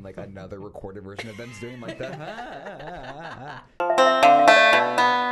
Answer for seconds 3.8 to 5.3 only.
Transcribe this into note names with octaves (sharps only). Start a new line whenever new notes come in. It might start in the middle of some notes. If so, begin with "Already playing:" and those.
Already playing: F3
E5
C4
E5
D3 F5
F5
A3
D5
B2
B3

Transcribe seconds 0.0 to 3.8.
then like another recorded version of them's doing like that.